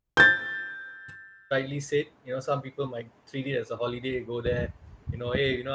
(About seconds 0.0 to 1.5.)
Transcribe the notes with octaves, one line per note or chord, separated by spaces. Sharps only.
G6 A6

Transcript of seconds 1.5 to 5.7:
rightly said, you know some people might treat it as a holiday, go there, you know, hey, you know